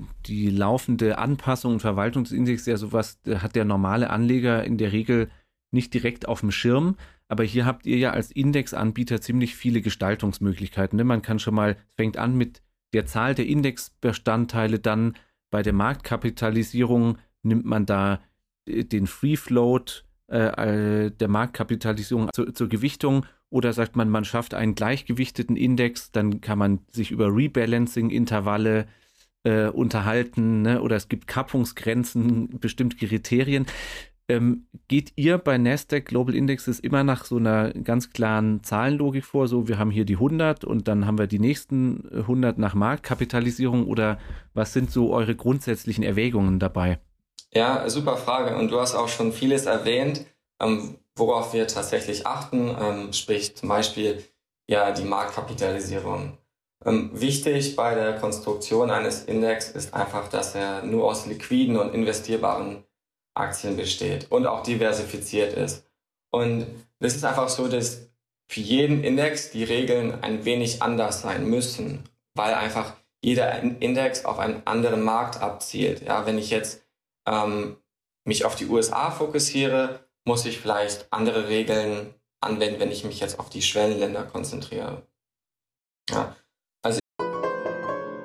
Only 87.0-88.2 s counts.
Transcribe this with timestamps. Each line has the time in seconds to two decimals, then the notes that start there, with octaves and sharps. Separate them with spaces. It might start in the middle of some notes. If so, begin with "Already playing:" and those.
87.19 F3 B4 B5
87.33 C#6
87.43 C5 C6
87.65 F3 C5 C6
87.83 C6
87.88 C#5 C#6